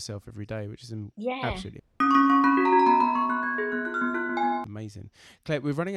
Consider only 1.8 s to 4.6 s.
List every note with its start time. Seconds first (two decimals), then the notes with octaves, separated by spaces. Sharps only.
2.00 C#4 D#6
2.11 C#6
2.15 C#4 D#6
2.30 C#4 C#6
2.44 C#4 B5
2.57 F#4
2.65 A#5
2.73 F#4
2.79 A#5
2.86 B3 B5
3.00 B3 B5
3.15 B3 C#6
3.29 B3 F#6
3.43 B3 G#6
3.58 G#4
3.72 B3 F#6
3.85 F4 F#6
3.94 F6
4.01 B3
4.14 F4 F#6
4.29 B3
4.37 G#5
4.43 B3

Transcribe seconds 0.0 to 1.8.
yourself every day, which is yeah. absolutely